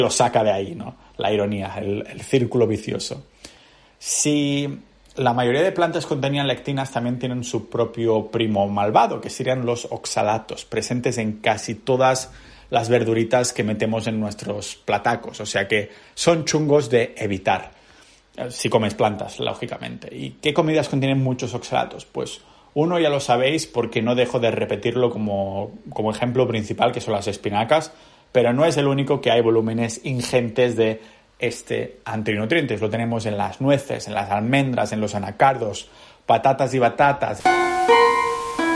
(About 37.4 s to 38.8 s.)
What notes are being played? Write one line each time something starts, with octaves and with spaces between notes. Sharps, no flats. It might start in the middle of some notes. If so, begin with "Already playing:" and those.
F4 F#5
A#4 B5 C6
E4